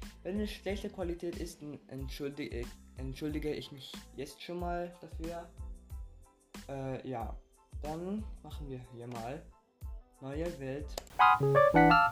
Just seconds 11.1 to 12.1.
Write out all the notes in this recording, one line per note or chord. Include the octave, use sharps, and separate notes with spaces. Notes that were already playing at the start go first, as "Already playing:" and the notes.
F#5 G#5 B5 C6 D#6 F6
C#3 G#4
C#5 D5 D6
G1 E3 D4 F#5 B6
F5 A5 D6 E6 F6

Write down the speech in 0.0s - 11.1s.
Wenn es schlechte Qualität ist, entschuldige, entschuldige ich mich jetzt schon mal dafür. Äh, ja, dann machen wir hier mal neue Welt